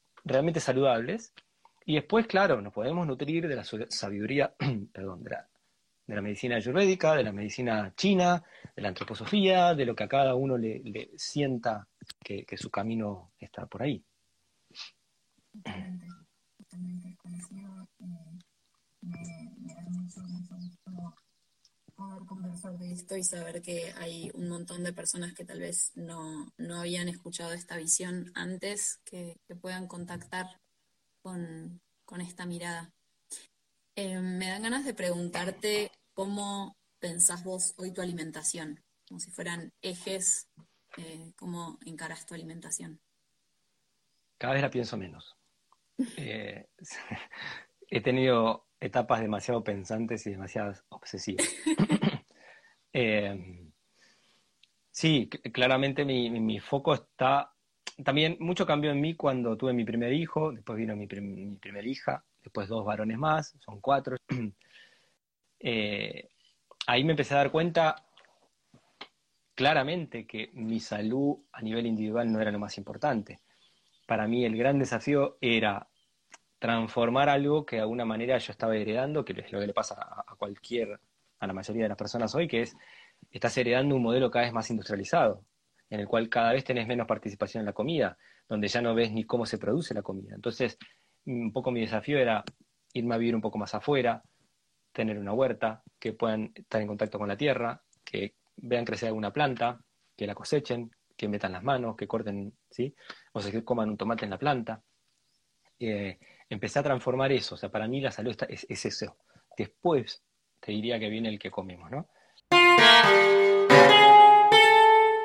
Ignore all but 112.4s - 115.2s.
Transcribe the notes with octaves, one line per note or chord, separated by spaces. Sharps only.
F4
A3 A#3
G3
A#2 C#3 G3
G#4
A4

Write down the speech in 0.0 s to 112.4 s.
realmente saludables. Y después, claro, nos podemos nutrir de la sabiduría, perdón, de la, medicina ayurvédica, de la medicina china, de la antroposofía, de lo que a cada uno le, sienta que, su camino está por ahí. poder conversar de esto y saber que hay un montón de personas que tal vez no, habían escuchado esta visión antes, que, puedan contactar con, esta mirada. Eh, me dan ganas de preguntarte cómo pensás vos hoy tu alimentación, como si fueran ejes, eh, cómo encaras tu alimentación. Cada vez la pienso menos. Eh, he tenido etapas demasiado pensantes y demasiado obsesivas. Eh, sí, claramente mi, foco está... También mucho cambió en mí cuando tuve mi primer hijo, después vino mi, mi primera hija, después dos varones más, son cuatro. Eh, ahí me empecé a dar cuenta claramente que mi salud a nivel individual no era lo más importante. Para mí el gran desafío era transformar algo que de alguna manera yo estaba heredando, que es lo que le pasa a, cualquier, a la mayoría de las personas hoy, que es, estás heredando un modelo cada vez más industrializado, en el cual cada vez tenés menos participación en la comida, donde ya no ves ni cómo se produce la comida. Entonces, un poco mi desafío era irme a vivir un poco más afuera, tener una huerta, que puedan estar en contacto con la tierra, que vean crecer alguna planta, que la cosechen, que metan las manos, que corten, ¿sí? O sea, que coman un tomate en la planta. Eh, empecé a transformar eso. O sea, para mí la salud es, eso. Después te diría que viene el que comemos, ¿no?